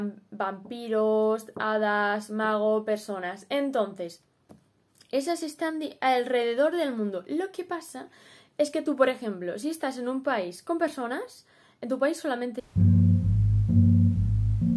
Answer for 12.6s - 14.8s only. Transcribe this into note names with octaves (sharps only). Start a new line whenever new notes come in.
G2 F3 A#3
G#1
G2 F3 A#3
G#1
F3 A#3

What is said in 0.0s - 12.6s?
vampiros, hadas, mago, personas. Entonces, esas están alrededor del mundo. Lo que pasa es que tú, por ejemplo, si estás en un país con personas, en tu país solamente